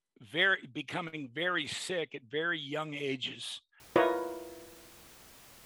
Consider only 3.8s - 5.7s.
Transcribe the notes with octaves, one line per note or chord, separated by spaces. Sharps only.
E4 F4 A#4 B4 C#5 D#5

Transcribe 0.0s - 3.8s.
very becoming very sick at very young ages